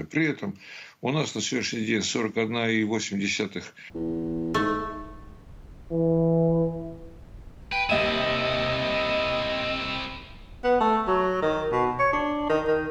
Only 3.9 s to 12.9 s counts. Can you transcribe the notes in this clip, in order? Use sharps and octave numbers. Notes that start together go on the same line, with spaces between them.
E2
G#2 A3
E3
B4 G5
D#2 C4 E4 D#5 E5 D#7
B3
A3
F#3
D#3
B2
C#5
D4
D#3
D#3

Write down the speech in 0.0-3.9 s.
При этом у нас на сегодняшний день 41,8